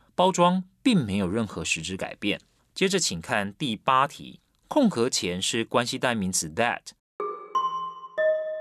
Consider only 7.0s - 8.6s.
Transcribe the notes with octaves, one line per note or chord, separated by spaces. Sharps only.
G#4
C6
D#5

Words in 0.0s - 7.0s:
包装，并没有任何实质改变。接着请看第八题，空格前是关系代名词 that